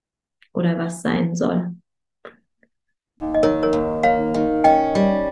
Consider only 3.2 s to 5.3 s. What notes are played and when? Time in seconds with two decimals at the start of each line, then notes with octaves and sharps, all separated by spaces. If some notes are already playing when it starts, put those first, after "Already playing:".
Already playing: D#2
3.34 D#5
3.43 D#3 A#4 C#5
3.63 A#4 C#5
3.73 D#2
4.03 A#3 C#5 F5
4.34 D#3
4.64 C#4 D#5 G5
4.95 G3